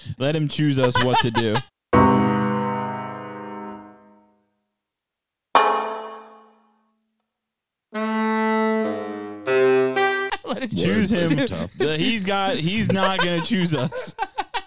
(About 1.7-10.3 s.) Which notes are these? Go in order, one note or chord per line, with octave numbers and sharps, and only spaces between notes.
G#2 C3 B4 C#6
A3 G#4
A3
G#2
C3
G4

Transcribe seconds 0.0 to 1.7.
let him choose us what to do.